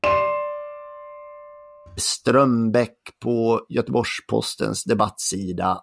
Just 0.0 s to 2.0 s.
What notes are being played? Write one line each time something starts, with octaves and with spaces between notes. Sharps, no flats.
D5 C6 E7